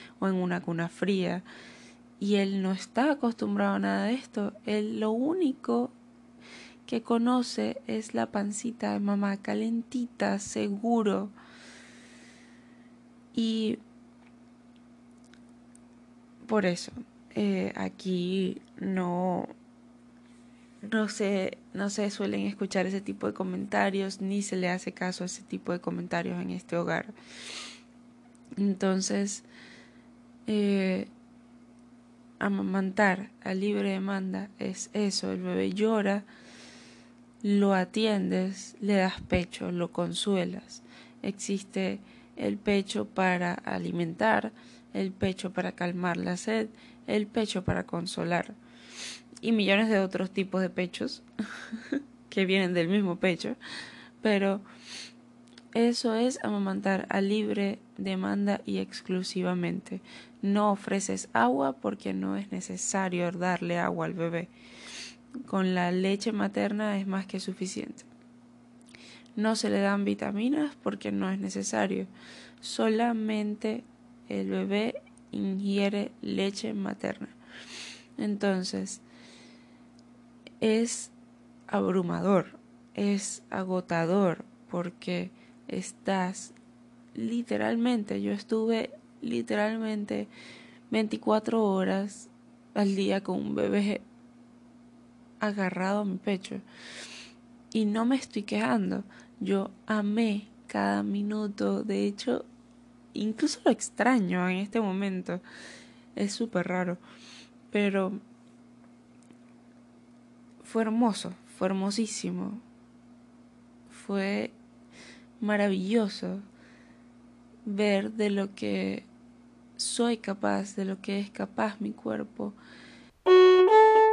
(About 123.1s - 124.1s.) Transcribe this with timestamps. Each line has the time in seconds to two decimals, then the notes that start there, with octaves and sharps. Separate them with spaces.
123.26 F#4
123.69 A4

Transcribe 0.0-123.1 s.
o en una cuna fría. Y él no está acostumbrado a nada de esto. Él lo único que conoce es la pancita de mamá calentita, seguro. Y por eso, eh, aquí no, no se, no se suelen escuchar ese tipo de comentarios, ni se le hace caso a ese tipo de comentarios en este hogar. Entonces, eh, amamantar a libre demanda es eso, el bebé llora, lo atiendes, le das pecho, lo consuelas. Existe el pecho para alimentar, el pecho para calmar la sed, el pecho para consolar y millones de otros tipos de pechos que vienen del mismo pecho, pero eso es amamantar a libre demanda y exclusivamente. No ofreces agua porque no es necesario darle agua al bebé. Con la leche materna es más que suficiente. No se le dan vitaminas porque no es necesario. Solamente el bebé ingiere leche materna. Entonces, es abrumador, es agotador porque estás literalmente, yo estuve literalmente 24 horas al día con un bebé agarrado a mi pecho. Y no me estoy quejando, yo amé cada minuto, de hecho, incluso lo extraño en este momento, es súper raro, pero fue hermoso, fue hermosísimo, fue maravilloso ver de lo que soy capaz, de lo que es capaz mi cuerpo.